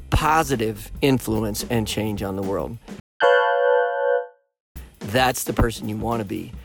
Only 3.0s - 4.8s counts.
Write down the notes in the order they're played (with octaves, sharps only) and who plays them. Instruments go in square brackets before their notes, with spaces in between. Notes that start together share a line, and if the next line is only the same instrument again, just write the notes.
[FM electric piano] B4 C#5 F5 A5 F#6 G6